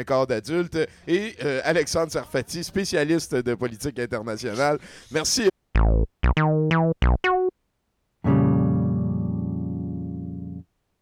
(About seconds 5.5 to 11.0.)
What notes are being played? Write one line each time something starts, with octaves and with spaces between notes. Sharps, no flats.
A1
B1
D#3
E3
B1
F#4
F2 A#2 C#3 G3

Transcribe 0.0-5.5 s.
corps d'adulte. Et euh, Alexandre Sarfati, spécialiste de politique internationale. Merci